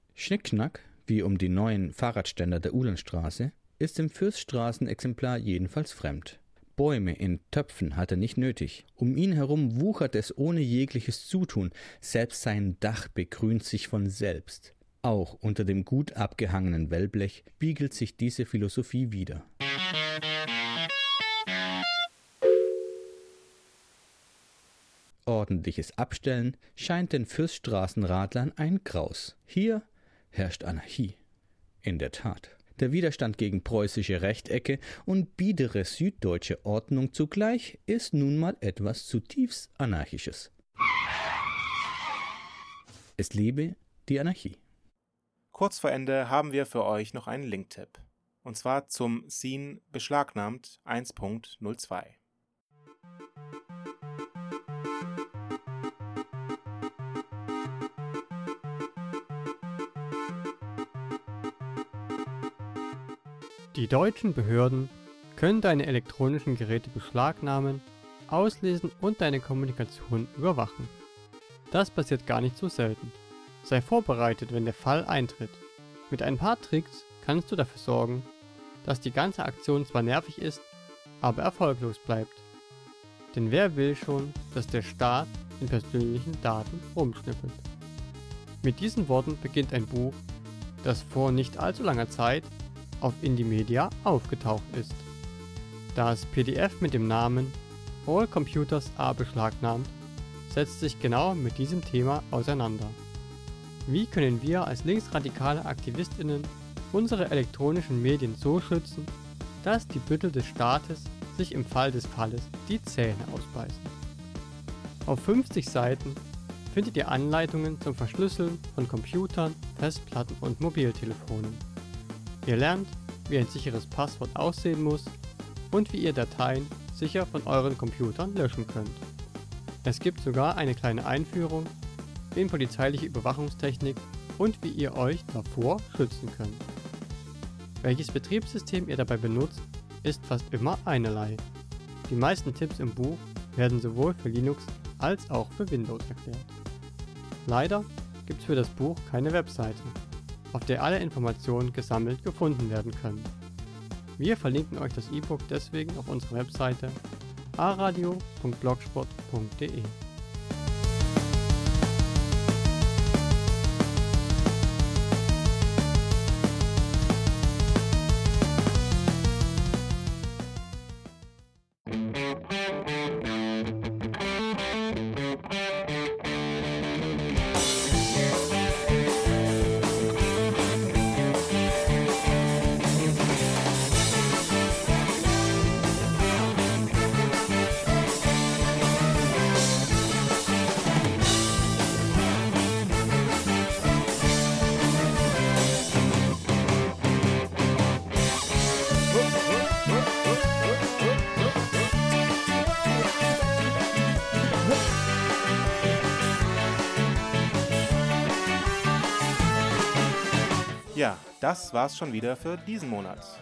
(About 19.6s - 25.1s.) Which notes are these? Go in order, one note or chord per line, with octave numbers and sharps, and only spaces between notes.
C#3
F#3
D#3
D#3
A#2
E3
C#5
A4
F#2
F5
F#4 A4 A#4 C5